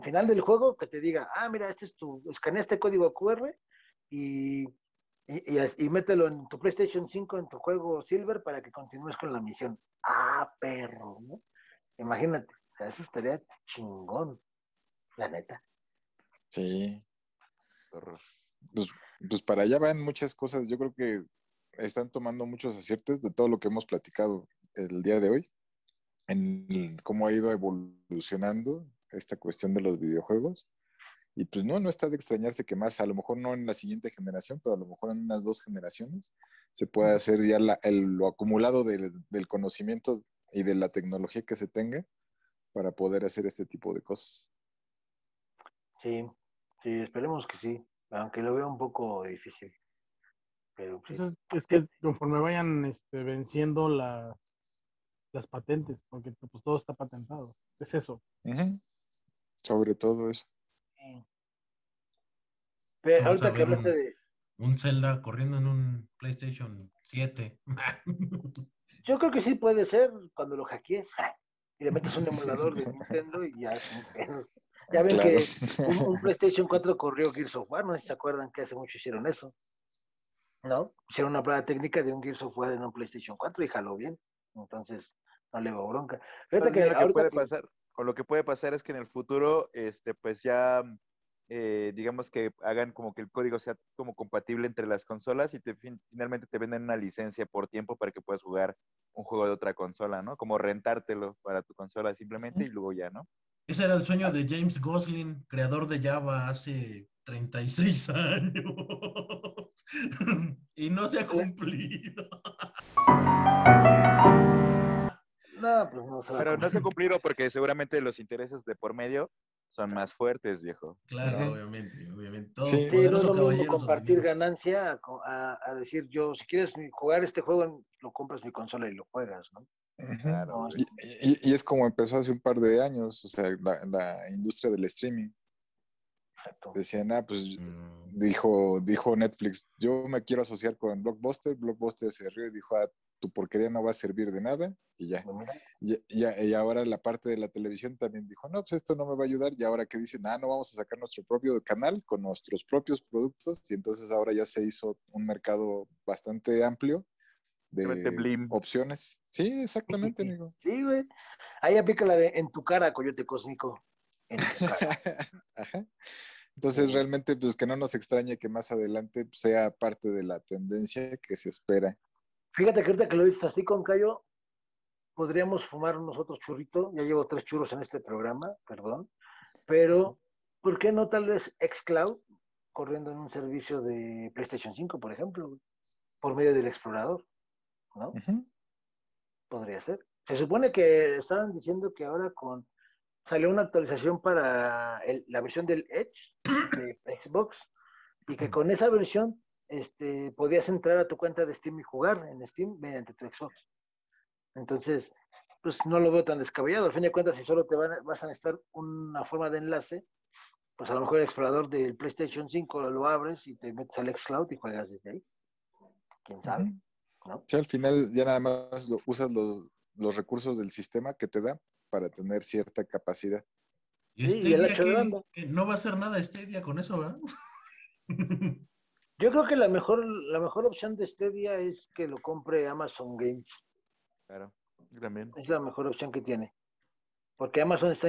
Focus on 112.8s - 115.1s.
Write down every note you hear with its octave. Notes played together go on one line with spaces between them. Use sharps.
C#6
G1 F#2 C#3 B5
A#5
G5
B1 B2 G3 A#3 F#5
E5
F#5
A#5
E2 D3 G3 A#3 B5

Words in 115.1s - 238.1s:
No, pues no Pero no se ha cumplido porque seguramente los intereses de por medio son más fuertes, viejo. Claro, obviamente, obviamente. sí, no es lo mismo compartir ganancia a, decir yo, si quieres jugar este juego, lo compras mi consola y lo juegas, ¿no? Claro. Y, es como empezó hace un par de años, o sea, la industria del streaming. Decían, ah, pues mm. dijo, dijo Netflix, yo me quiero asociar con Blockbuster, Blockbuster se rió y dijo, ah, tu porquería no va a servir de nada, y ya. Pues y, y, ahora la parte de la televisión también dijo, no, pues esto no me va a ayudar, y ahora que dicen, ah, no, vamos a sacar nuestro propio canal con nuestros propios productos, y entonces ahora ya se hizo un mercado bastante amplio de opciones. Sí, exactamente, amigo. Sí, güey. Ahí aplica la de en tu cara, coyote cósmico. Entonces, realmente, pues que no nos extrañe que más adelante sea parte de la tendencia que se espera. Fíjate que ahorita que lo dices así con Cayo, podríamos fumar nosotros churrito. Ya llevo tres churros en este programa, perdón. Pero, ¿por qué no tal vez Xcloud corriendo en un servicio de PlayStation 5, por ejemplo, por medio del explorador? ¿No? Podría ser. Se supone que estaban diciendo que ahora con salió una actualización para la versión del Edge de Xbox y que con esa versión este, podías entrar a tu cuenta de Steam y jugar en Steam mediante tu Xbox. Entonces, pues no lo veo tan descabellado. Al fin de cuentas, si solo te van, vas a necesitar una forma de enlace, pues a lo mejor el explorador del PlayStation 5 lo abres y te metes al Xcloud y juegas desde ahí. ¿Quién sabe? ¿no? Sí, al final ya nada más lo, usas los, los recursos del sistema que te da para tener cierta capacidad. Y, sí, el que, que, no va a hacer nada Stadia con eso, ¿verdad? Yo creo que la mejor, la mejor opción de Stadia es que lo compre Amazon Games. Claro, también. Es la mejor opción que tiene. Porque Amazon está